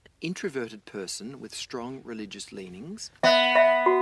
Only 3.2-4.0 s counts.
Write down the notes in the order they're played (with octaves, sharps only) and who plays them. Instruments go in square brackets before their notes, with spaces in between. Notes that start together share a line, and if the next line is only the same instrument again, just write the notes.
[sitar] B3 [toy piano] E5
[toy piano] E5
F#4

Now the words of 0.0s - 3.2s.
introverted person with strong religious leanings.